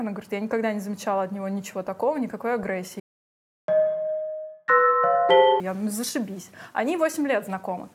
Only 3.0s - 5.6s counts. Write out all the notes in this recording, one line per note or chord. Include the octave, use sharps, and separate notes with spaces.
D#5
B4 C6 E6 F#6 A6 A#6
C#5 F5
G4 G#4 C5 A5 B6 G7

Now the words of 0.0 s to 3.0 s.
Она говорит, я никогда не замечала от него ничего такого, никакой агрессии.